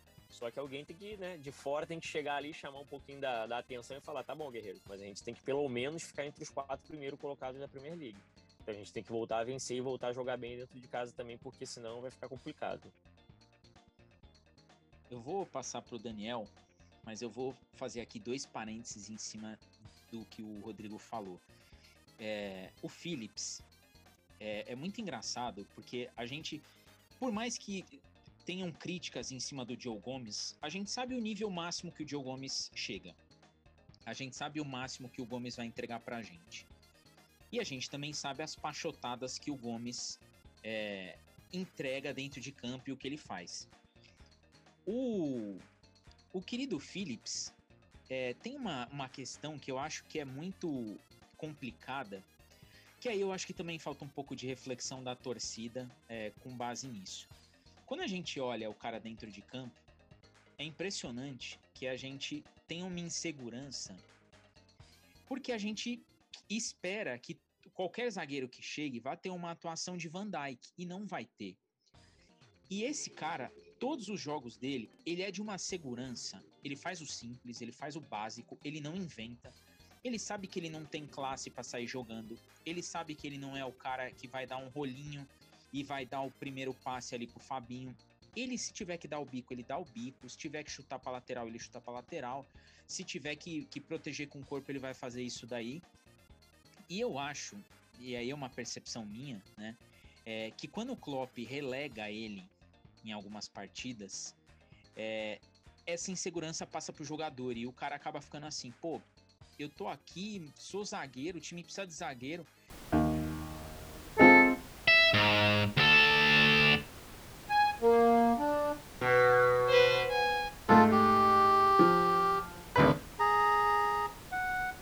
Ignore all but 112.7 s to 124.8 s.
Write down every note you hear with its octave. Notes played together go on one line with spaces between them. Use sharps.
D#2
G#3 C4 F4 A4
E5
G#2
D2 A4
G#5
A#3
D4
B2
B4 C5
G#5
G#2 A3 F4 A4
G4
F3
G#1 D2 B4
G#4 A#5
F#5